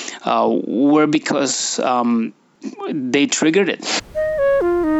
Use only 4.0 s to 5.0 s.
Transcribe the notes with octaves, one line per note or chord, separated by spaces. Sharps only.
D#5
C#5
F4
D#4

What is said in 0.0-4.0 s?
uh, were because um, they triggered it